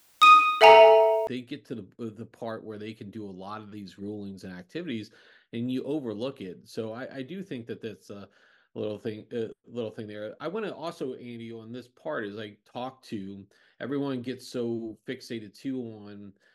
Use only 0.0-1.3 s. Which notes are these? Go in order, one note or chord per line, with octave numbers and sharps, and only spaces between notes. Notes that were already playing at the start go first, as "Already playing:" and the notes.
D#6 D#7
A4 E5 F#5 G#5 A#5